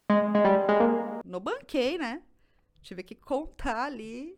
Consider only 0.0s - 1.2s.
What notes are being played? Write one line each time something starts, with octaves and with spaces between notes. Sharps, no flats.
G#3
G#3
G3
G#3
A#3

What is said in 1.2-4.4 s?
No banquei, né? Tive que contar ali.